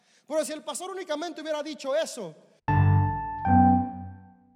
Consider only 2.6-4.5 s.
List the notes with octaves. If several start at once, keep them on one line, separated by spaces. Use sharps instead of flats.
A1 G2 D3 A5
F#2 F#3 B3 G5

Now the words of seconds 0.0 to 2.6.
Pero si el pastor únicamente hubiera dicho eso